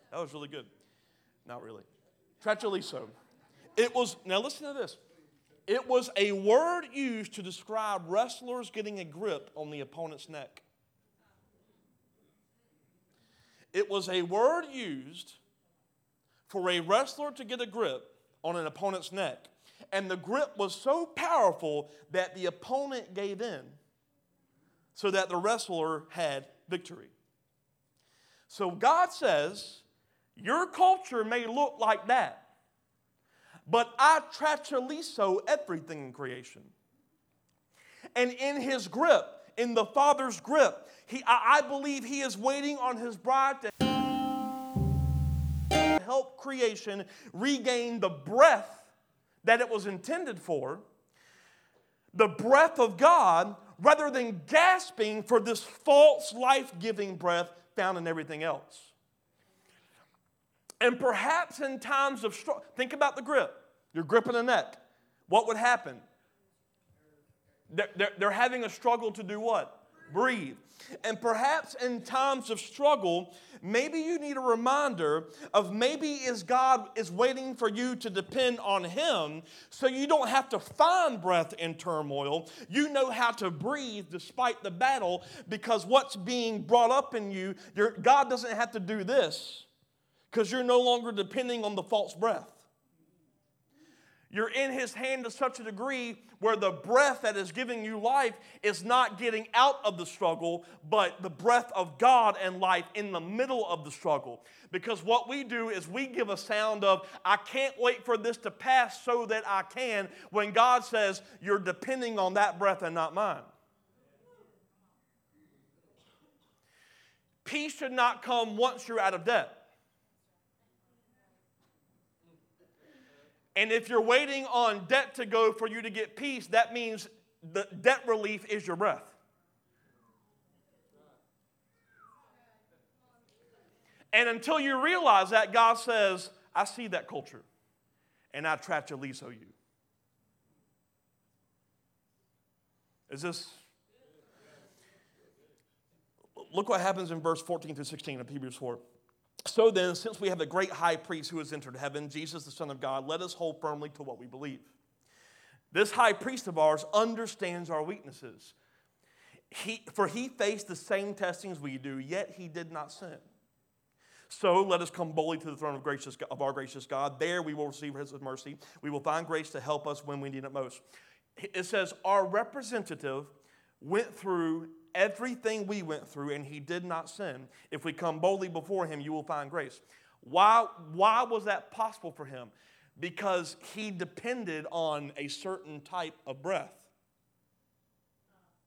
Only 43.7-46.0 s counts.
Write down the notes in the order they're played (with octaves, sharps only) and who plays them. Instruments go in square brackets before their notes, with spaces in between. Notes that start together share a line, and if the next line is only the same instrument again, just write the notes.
[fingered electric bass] A3 D4 [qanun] C4
[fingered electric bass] D#2 C#3 G3
[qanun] D#4 F5 G5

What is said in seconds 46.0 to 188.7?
help creation regain the breath that it was intended for, the breath of God, rather than gasping for this false life giving breath found in everything else. And perhaps in times of struggle, think about the grip. You're gripping a neck. What would happen? They're, they're, they're having a struggle to do what? breathe. And perhaps in times of struggle, maybe you need a reminder of maybe is God is waiting for you to depend on him so you don't have to find breath in turmoil. You know how to breathe despite the battle because what's being brought up in you, God doesn't have to do this because you're no longer depending on the false breath. You're in his hand to such a degree where the breath that is giving you life is not getting out of the struggle, but the breath of God and life in the middle of the struggle. Because what we do is we give a sound of, I can't wait for this to pass so that I can, when God says, You're depending on that breath and not mine. Peace should not come once you're out of debt. And if you're waiting on debt to go for you to get peace, that means the debt relief is your breath. And until you realize that, God says, I see that culture, and I trachelizo you. Is this? Look what happens in verse 14 through 16 of Hebrews 4. So then, since we have a great high priest who has entered heaven, Jesus, the Son of God, let us hold firmly to what we believe. This high priest of ours understands our weaknesses. He, for he faced the same testings we do, yet he did not sin. So let us come boldly to the throne of, gracious, of our gracious God. There we will receive his mercy. We will find grace to help us when we need it most. It says, Our representative went through everything we went through and he did not sin. If we come boldly before him, you will find grace. Why, why was that possible for him? Because he depended on a certain type of breath.